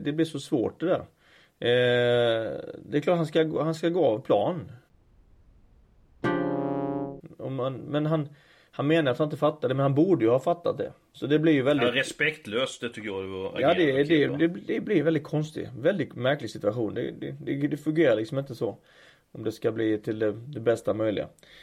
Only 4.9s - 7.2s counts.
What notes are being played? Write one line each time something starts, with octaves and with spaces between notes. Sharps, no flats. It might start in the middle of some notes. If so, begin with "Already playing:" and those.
C#3 F3 G3 D4 G4 F#5